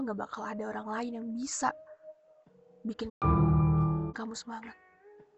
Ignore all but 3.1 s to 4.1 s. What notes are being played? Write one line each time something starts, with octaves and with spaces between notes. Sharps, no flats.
D#1 E4 D6